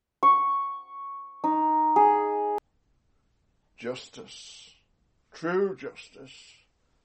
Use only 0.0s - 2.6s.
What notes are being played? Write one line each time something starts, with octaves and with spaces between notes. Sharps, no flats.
C#6
D#4
G#4